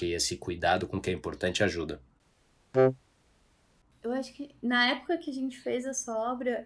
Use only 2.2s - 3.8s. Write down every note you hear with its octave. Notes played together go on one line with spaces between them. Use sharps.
C3